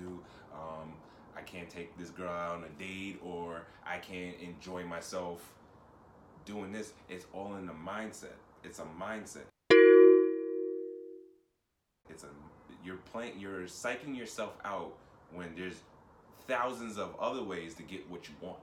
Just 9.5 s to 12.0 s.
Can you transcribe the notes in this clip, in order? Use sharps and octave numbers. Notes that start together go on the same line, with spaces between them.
E4 F#4 A#4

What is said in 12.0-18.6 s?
It's a you're playing. You're psyching yourself out when there's thousands of other ways to get what you want.